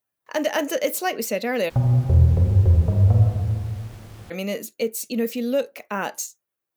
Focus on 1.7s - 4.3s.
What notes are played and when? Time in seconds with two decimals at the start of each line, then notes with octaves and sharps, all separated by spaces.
1.76 B2
2.09 E2
2.37 E2
2.42 G2
2.66 E2
2.88 G2
3.10 A2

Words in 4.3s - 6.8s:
I mean, it's it's you know if you look at